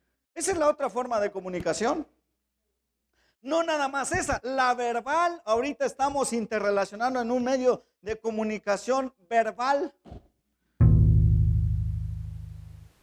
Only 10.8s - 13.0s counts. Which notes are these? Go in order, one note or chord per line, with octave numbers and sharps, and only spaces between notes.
G#1 D#2 A#2